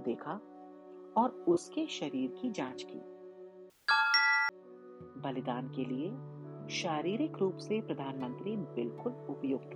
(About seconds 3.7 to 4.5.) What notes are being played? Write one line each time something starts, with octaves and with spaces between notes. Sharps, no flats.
A5 D6 F6 G#6
B6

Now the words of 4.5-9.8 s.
बलिदान के लिए शारीरिक रूप से प्रधानमंत्री बिल्कुल उपयुक्त